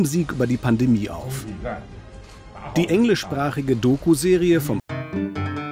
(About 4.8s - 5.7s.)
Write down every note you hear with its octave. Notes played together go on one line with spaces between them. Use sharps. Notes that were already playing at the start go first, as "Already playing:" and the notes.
C3 D#3
G3 D4
G2 D3
C3
D3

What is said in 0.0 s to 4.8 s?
Sieg über die Pandemie auf. Die englischsprachige Doku-Serie vom